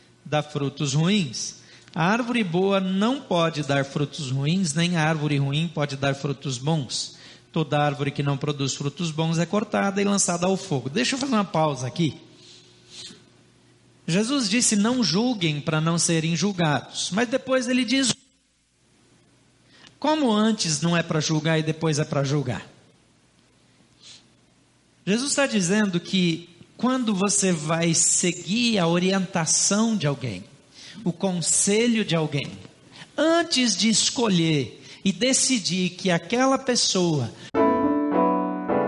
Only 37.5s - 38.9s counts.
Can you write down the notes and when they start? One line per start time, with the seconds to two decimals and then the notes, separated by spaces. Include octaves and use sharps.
37.54 A3 C#4 E4 A4
37.65 B3
37.74 C#4
37.83 D4
38.11 F#3 B3 E4
38.68 C#3 G3 B3 D4 E4 A4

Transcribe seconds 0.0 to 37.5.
dá frutos ruins. A árvore boa não pode dar frutos ruins, nem a árvore ruim pode dar frutos bons. Toda árvore que não produz frutos bons é cortada e lançada ao fogo. Deixa eu fazer uma pausa aqui. Jesus disse: Não julguem para não serem julgados. Mas depois ele diz: Como antes não é para julgar e depois é para julgar? Jesus está dizendo que quando você vai seguir a orientação de alguém, o conselho de alguém, antes de escolher e decidir que aquela pessoa